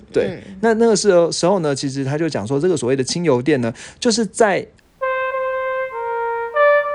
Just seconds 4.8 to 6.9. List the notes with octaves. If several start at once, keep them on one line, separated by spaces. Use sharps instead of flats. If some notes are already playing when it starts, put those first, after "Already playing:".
C5
C5
A#4
D5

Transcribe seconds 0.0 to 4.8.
对。那那个时候时候呢，其实他就讲说，这个所谓的轻油电呢，就是在。